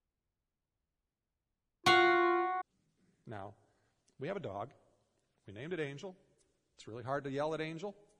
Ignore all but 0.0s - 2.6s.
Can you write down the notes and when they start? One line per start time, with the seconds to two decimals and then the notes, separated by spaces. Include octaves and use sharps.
1.86 F4 F#4 F5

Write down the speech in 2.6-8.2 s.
Now, we have a dog. We named it Angel. It's really hard to yell at Angel.